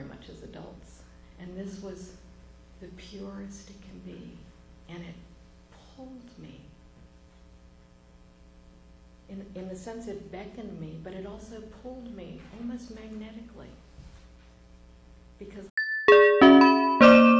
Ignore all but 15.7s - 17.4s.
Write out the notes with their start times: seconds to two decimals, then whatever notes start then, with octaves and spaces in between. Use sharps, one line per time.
15.77 A6
16.08 G#4 D5
16.41 C#4 F#4 E5
16.61 B5
17.01 A#3 C5 D5 D6 E7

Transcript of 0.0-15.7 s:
much as adults. And this was the purest it can be and it pulled me in, in the sense it beckoned me, but it also pulled me almost magnetically because